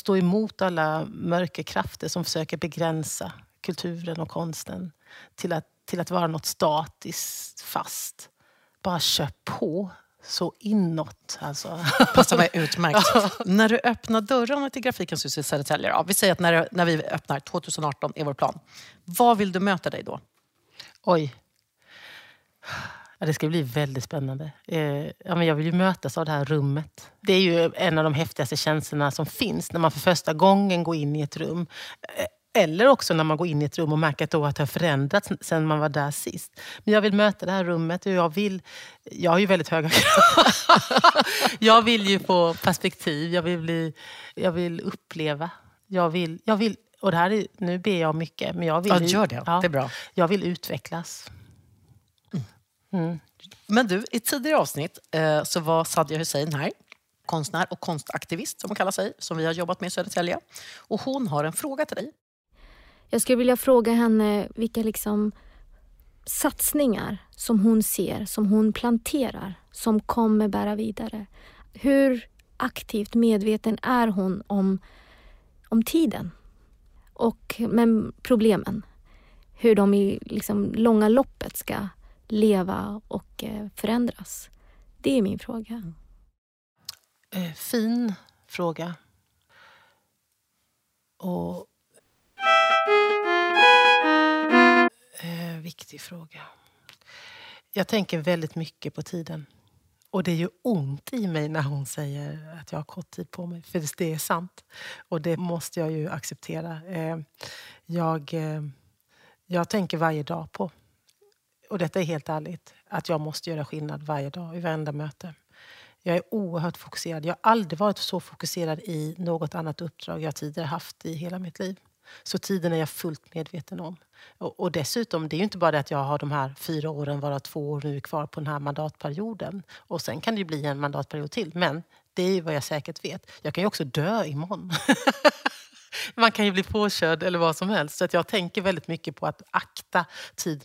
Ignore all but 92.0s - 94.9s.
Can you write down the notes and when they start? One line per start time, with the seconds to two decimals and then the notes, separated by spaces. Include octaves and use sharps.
92.40 E5 G5
92.87 G#4
93.24 F4
93.56 B4 G#5
94.01 D#4
94.50 B3 F4